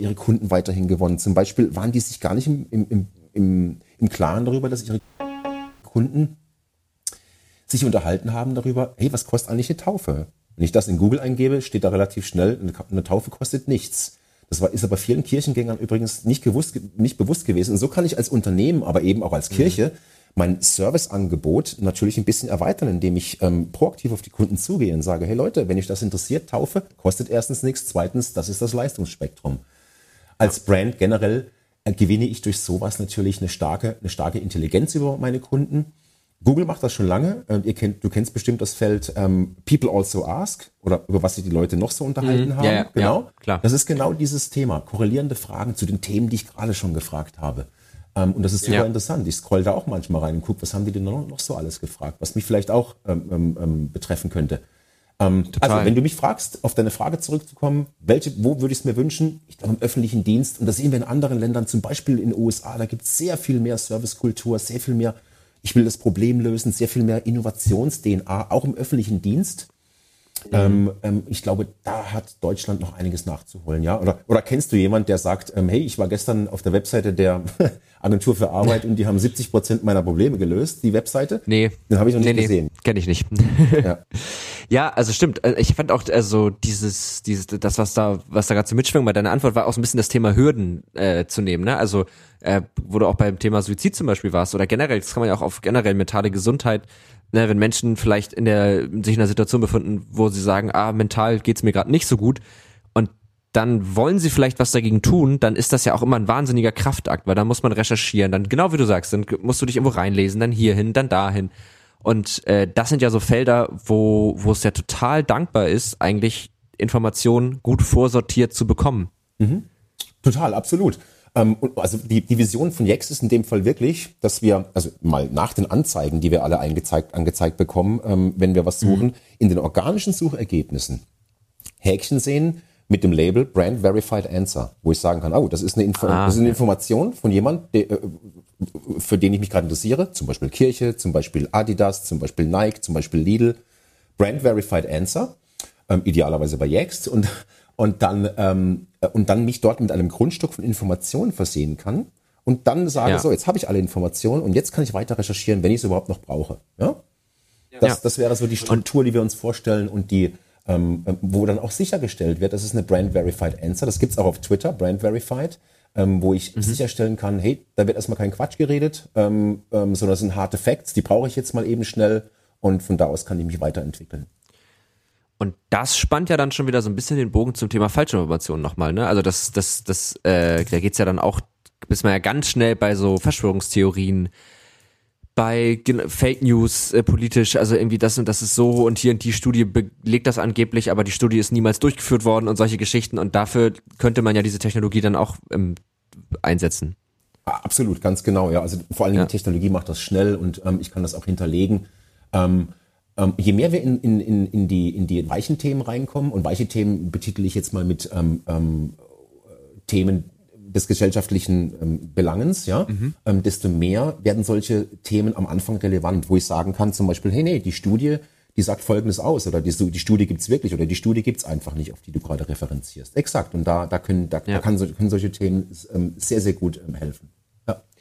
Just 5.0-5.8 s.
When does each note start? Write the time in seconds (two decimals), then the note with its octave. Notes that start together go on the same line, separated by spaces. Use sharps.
5.20 C#4
5.45 C#4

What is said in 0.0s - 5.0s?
ihre Kunden weiterhin gewonnen. Zum Beispiel waren die sich gar nicht im, im, im, im Klaren darüber, dass ihre